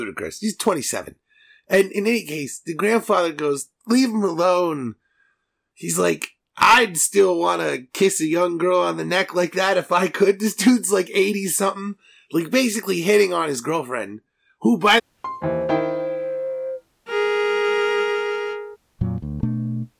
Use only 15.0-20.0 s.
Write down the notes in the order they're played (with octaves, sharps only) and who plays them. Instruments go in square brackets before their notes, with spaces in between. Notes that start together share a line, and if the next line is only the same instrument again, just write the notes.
[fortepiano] C6
[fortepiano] D#2 E3 [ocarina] C5
[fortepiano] D#3 E4 G5
[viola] G#4 A#4
[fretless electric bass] F2 A#2 F#3
D2
B2 A3 D4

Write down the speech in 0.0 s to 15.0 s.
ludicrous. He's 27. And in any case, the grandfather goes, leave him alone. He's like, I'd still want to kiss a young girl on the neck like that if I could. This dude's like 80 something, like basically hitting on his girlfriend, who, by